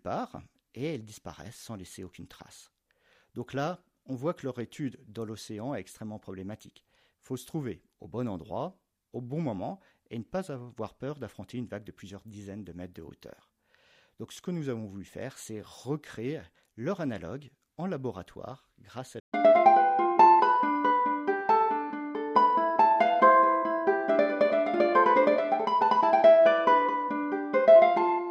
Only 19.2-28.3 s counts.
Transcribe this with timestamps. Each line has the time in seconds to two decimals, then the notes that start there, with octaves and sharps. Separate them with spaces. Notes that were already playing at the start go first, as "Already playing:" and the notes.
19.33 D4 F5
19.44 E5
19.55 F4 F5
19.66 G5
19.76 B4
19.99 F4
20.19 F4 A5
20.42 B4 B5
20.63 D4
20.84 B4
21.06 D4
21.27 G4
21.49 A4 A5
21.71 D4
21.93 D4
22.15 A4
22.35 B4 B5
22.57 E4
22.78 E4 A5
23.00 B4 F5
23.22 E4 C5
23.43 B4
23.65 E4
23.87 G4
24.08 D4 E5
24.19 D5
24.29 B4
24.41 D5
24.52 D4 E5
24.66 F5
24.74 F4
24.80 D5
24.95 A4 C5
25.06 B4
25.16 D4 C5
25.27 D5
25.38 D4 E5
25.52 G5
25.59 A4
25.67 B5
25.81 B4 A5
25.91 B5
26.02 E4 A5
26.13 G5
26.24 E4 E5
26.45 B4 D5
26.67 D4 B4
26.88 B4
27.10 D4
27.32 G4
27.53 B4 C5
27.68 E5
27.75 F4
27.82 F5
27.96 F4 A5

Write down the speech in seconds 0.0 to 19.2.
part, et elles disparaissent sans laisser aucune trace. Donc là, on voit que leur étude dans l'océan est extrêmement problématique. Il faut se trouver au bon endroit, au bon moment, et ne pas avoir peur d'affronter une vague de plusieurs dizaines de mètres de hauteur. Donc ce que nous avons voulu faire, c'est recréer leur analogue en laboratoire grâce à